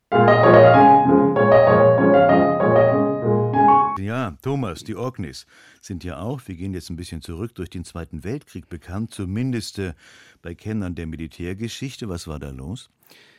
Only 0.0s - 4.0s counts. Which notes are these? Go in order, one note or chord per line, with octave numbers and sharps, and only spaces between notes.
A#2 G#3 F5
D#5
A#2 F3 G#3 C#5
D#5
F5
C#3 G#3 G#5
C#3 F3 G#3
A#2 G#3 C#5
D#5
A#2 F3 G#3 C#5
C#3 F3 G#3 C#5
F5
C#3 F3 G#3 D#5
A#2 F3 G#3 C#5
D#5
C#3 G#3
A#2 G#3
C#3 G#3 G#5
C#6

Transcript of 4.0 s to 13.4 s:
Ja, Thomas, die Orkneys sind ja auch, wir gehen jetzt ein bisschen zurück, durch den Zweiten Weltkrieg bekannt, zumindest äh, bei Kennern der Militärgeschichte. Was war da los?